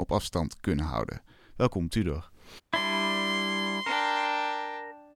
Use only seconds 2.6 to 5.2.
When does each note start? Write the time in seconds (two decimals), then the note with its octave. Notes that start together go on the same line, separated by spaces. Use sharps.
2.74 G3 D4 E4 C6
3.86 D4 A#4 G5